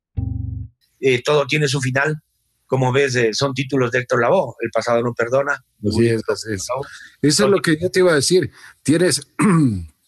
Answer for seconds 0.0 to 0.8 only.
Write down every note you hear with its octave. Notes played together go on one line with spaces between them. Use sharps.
C#2 F#2 A#2 C4